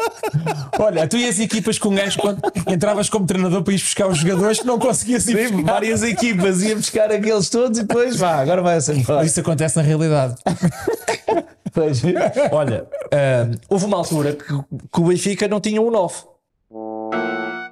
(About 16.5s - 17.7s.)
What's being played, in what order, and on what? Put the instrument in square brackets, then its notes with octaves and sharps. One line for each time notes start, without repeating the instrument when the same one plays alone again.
[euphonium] A2
[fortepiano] F3 A#3 E5 [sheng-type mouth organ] F#5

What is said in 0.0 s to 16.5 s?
Olha, tu e as equipas com gajos, quando entravas como treinador para ir buscar os jogadores que não conseguias ir Sim, buscar. várias equipas, ia buscar aqueles todos e depois vá, agora vai-se embora. Isso acontece na realidade. Olha, hum, houve uma altura que, que o Benfica não tinha um 9.